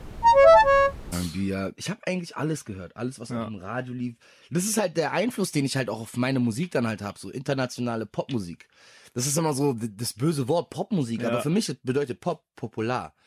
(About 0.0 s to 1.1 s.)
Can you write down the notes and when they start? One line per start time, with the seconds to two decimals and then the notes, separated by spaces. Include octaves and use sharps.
0.25 A#5
0.35 C#5
0.45 E5
0.55 A5
0.64 C#5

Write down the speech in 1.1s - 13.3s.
R&B, ja. Ich habe eigentlich alles gehört, alles was Ja. auf dem Radio lief. Das ist halt der Einfluss, den ich halt auch auf meine Musik dann halt habe, so internationale Popmusik. Das ist immer so das böse Wort Popmusik, Ja. aber für mich bedeutet Pop popular.